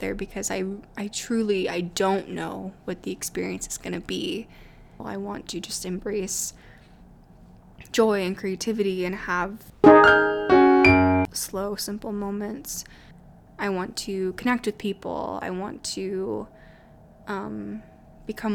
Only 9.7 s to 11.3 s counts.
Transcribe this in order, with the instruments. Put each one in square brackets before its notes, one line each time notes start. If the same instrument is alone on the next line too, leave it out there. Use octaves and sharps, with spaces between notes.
[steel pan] D#4 G#4
[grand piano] F6 G6
C#4 F#4
F#2 D7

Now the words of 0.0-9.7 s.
there because I I truly I don't know what the experience is going to be. I want to just embrace joy and creativity and have